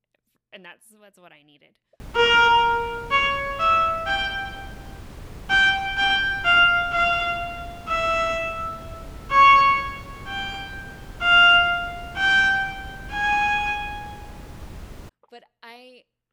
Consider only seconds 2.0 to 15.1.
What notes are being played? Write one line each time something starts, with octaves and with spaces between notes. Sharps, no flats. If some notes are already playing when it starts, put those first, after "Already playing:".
A#4
C#5
E5
G5
G5
G5
F5
F5
E5
C#5
G5
F5
G5
G#5